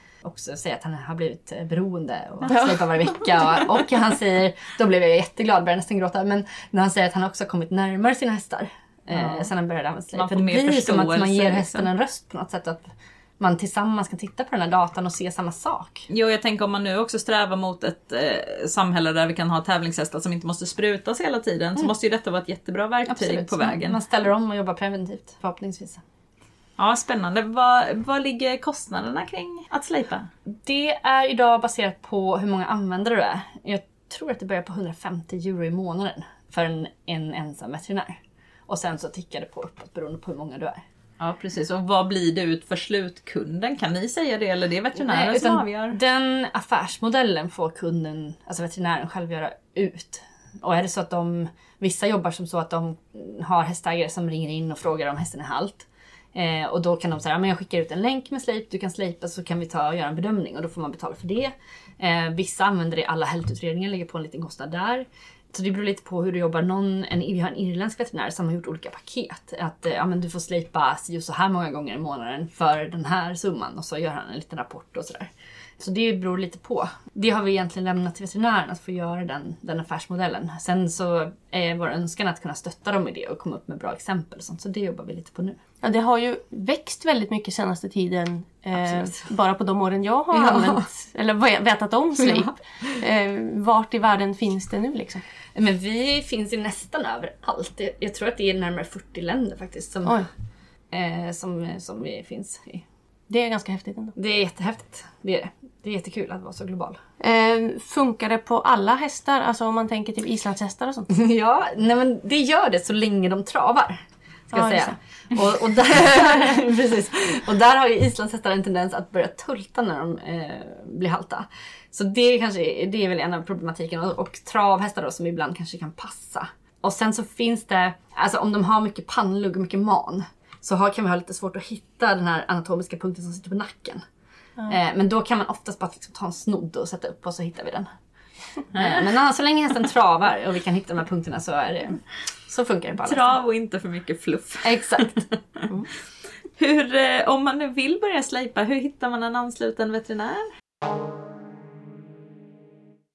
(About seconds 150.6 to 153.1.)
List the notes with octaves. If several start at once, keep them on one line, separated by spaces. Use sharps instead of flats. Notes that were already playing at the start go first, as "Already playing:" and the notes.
D3 D#3 G#3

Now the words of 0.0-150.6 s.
också säger att han har blivit eh, beroende och slipar varje vecka. Och, och han säger, då blev jag jätteglad, började nästan gråta. Men när han säger att han också har kommit närmare sina hästar. Eh, Ja. sen han började använda Sleip. Man För får det mer blir som att man ger liksom. hästen en röst på något sätt. Att man tillsammans kan titta på den här datan och se samma sak. Jo, jag tänker om man nu också strävar mot ett eh, samhälle där vi kan ha tävlingshästar som inte måste sprutas hela tiden så måste ju detta vara ett jättebra verktyg på vägen. Man ställer om och jobbar preventivt förhoppningsvis. Ja, spännande. Vad, vad ligger kostnaderna kring att slipa? Det är idag baserat på hur många användare du är. Jag tror att det börjar på 150 euro i månaden för en, en ensam veterinär. Och sen så tickar det på uppåt beroende på hur många du är. Ja, precis. Och vad blir det ut för slutkunden? Kan ni säga det eller det är veterinären Nej, som avgör? Den affärsmodellen får kunden, alltså veterinären själv göra ut. Och är det så att de, vissa jobbar som så att de har hästägare som ringer in och frågar om hästen är halt. Eh, och då kan de säga, men jag skickar ut en länk med slip, du kan slipa så kan vi ta och göra en bedömning och då får man betala för det. Eh, vissa använder det i alla hälsoutredningar, lägger på en liten kostnad där. Så det beror lite på hur du jobbar. Någon, en, vi har en irländsk veterinär som har gjort olika paket. Att eh, ja, men du får slipa si så här många gånger i månaden för den här summan och så gör han en liten rapport och sådär. Så det beror lite på. Det har vi egentligen lämnat till veterinären att få göra den, den affärsmodellen. Sen så är vår önskan att kunna stötta dem i det och komma upp med bra exempel och sånt. Så det jobbar vi lite på nu. Ja, det har ju växt väldigt mycket senaste tiden. Eh, bara på de åren jag har Ja. använt, eller ve- vetat om Sleep. Eh, vart i världen finns det nu liksom? Men vi finns ju nästan överallt. Jag- Jag tror att det är närmare 40 länder faktiskt som, eh, som, som vi finns i. det är ganska häftigt ändå. Det är jättehäftigt. Det är det. Det är jättekul att vara så global. Eh, funkar det på alla hästar? Alltså om man tänker typ islandshästar och sånt? Ja, nej men det gör det så länge de travar. Ska Ja, säga. Och, och, där, precis. och där har ju islandshästar en tendens att börja tulta när de eh, blir halta. Så det, kanske, det är väl en av problematiken. Och, och travhästar då som ibland kanske kan passa. Och sen så finns det, alltså om de har mycket pannlugg och mycket man. Så har, kan vi ha lite svårt att hitta den här anatomiska punkten som sitter på nacken. Eh, men då kan man oftast bara liksom ta en snodd och sätta upp och så hittar vi den. Eh, men annars, så länge hästen travar och vi kan hitta de här punkterna så, är det, så funkar det på alla. Trav och inte för mycket fluff. Exakt. Hur, eh, om man nu vill börja slipa, hur hittar man en ansluten veterinär?